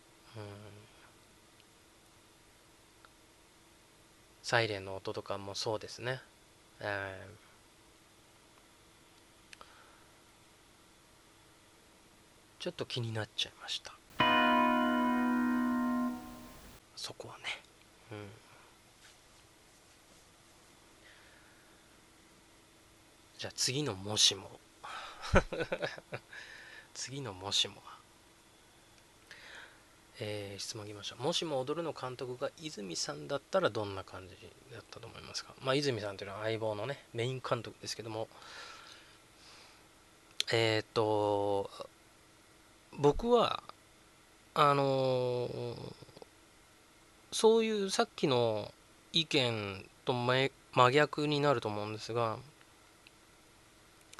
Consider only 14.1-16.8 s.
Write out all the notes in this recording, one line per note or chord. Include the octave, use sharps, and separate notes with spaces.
B3 D#4 F4 B4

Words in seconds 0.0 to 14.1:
うんサイレンの音とかもそうですね。えーちょっと気になっちゃいました。